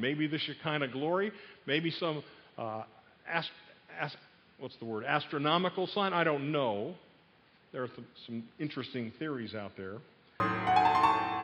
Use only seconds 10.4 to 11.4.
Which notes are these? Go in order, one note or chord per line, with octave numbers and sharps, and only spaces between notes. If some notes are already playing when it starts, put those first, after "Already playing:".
Already playing: A1 A2 F#3 C#4 C6 D#6
F#5
G#5
A5
C6
A5 C#6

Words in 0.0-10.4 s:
Maybe the Shekinah glory, maybe some uh, ast- ast- what's the word astronomical sign. I don't know. There are th- some interesting theories out there.